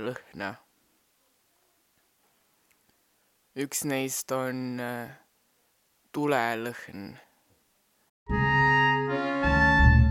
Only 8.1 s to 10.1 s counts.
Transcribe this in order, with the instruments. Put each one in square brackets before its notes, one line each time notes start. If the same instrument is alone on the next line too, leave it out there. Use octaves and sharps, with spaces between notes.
[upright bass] C#3 C4 [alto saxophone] G#4 [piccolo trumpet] A#5
[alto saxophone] C#4 [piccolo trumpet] F4
[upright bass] D2 D#3 [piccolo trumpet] A5
[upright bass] D2 A#2